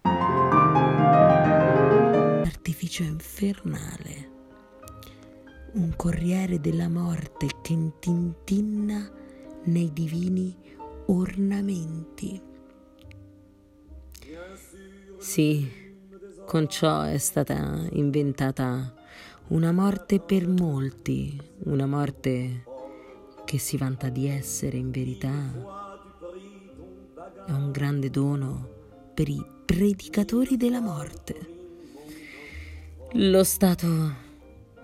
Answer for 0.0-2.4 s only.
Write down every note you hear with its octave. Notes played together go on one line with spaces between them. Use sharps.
F2 A#5
C6
C3
C6
D#3 D6
C3 G#5
D#3 F5
D#5
F2
G5
D#3 D#5
C5
C3
G#4
A#3 G#4
D#3 D5